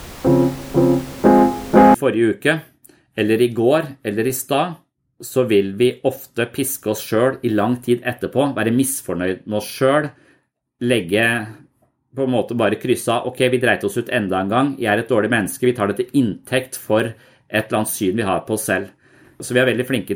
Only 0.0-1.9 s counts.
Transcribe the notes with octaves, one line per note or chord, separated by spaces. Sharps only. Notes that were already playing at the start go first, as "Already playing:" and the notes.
C#3 F3 C4
C#3 F3 C4
F3 G#3 C4 F4 G#4
F3 G#3 C4 F4 G#4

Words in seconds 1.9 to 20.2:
forrige uke, eller i går, eller i stad, så vil vi ofte piske oss sjøl i lang tid etterpå, være misfornøyd med oss sjøl, legge på en måte bare kryssa ok, vi dreit oss ut enda en gang, jeg er et dårlig menneske, vi tar det til inntekt for et eller annet syn vi har på oss selv. Så vi er veldig flinke